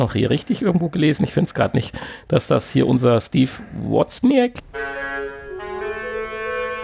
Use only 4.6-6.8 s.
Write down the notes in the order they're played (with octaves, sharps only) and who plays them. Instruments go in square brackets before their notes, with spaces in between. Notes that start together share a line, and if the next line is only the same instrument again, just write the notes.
[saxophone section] C#3 [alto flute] A4
[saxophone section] C#3 [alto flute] C#5
[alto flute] G#4
F#4
[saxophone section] G#3
[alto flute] F#4
[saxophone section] A3 [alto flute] G#4
[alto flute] B4
A4
A4
B4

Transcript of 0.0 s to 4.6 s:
noch hier richtig irgendwo gelesen. Ich finde es gerade nicht, dass das hier unser Steve Wozniak,